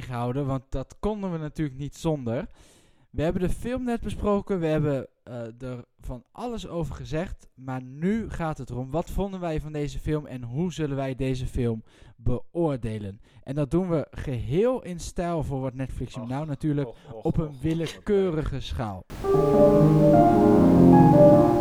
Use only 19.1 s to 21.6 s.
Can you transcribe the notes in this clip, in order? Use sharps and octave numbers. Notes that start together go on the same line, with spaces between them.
G4
D3 G#4
G#3 D4 D5
D#3
G3 D4
A#2 F5
G#3 D#4
F2
C3 F3
D#3 G#5
G3 D4
A#2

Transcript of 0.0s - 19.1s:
gehouden, want dat konden we natuurlijk niet zonder. We hebben de film net besproken, we hebben eh, er van alles over gezegd. Maar nu gaat het erom. Wat vonden wij van deze film en hoe zullen wij deze film beoordelen? En dat doen we geheel in stijl voor wat Netflix Och, nou natuurlijk. Och, och, op een willekeurige schaal.